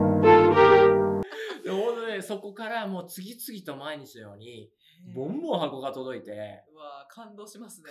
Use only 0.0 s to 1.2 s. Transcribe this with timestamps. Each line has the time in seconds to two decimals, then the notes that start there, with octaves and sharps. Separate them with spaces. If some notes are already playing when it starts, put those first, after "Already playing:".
Already playing: G1 G2 D#3 A#3
0.23 F4 A4
0.53 G4 A#4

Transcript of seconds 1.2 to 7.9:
ですよねで本当ね、そこからもう次々と毎日のように、ボンボン箱が届いて、うわ感動しますね。